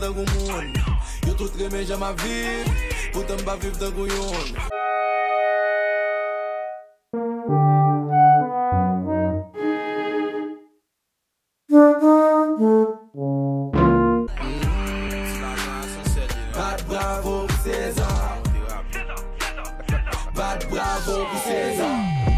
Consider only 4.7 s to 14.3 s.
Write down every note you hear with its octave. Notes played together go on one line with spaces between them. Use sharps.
G#4 D#5 F#5
A#3
D3 G4
F#5
B3
F#2
D#4
D#4 G#4
D4
D#4
A3
C#3
C#2 C#3 E3 A#3 F4